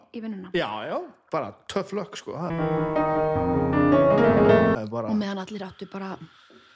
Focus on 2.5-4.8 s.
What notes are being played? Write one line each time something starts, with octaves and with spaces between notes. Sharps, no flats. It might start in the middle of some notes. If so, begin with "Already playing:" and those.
Already playing: E3 E4
D#3
D#3
D#3 D#4
D#3
F2
C#3
C#3 D4
E3 C#4
C#3 G#3
A#3
A3
F2
G#3
A#3
F2 A3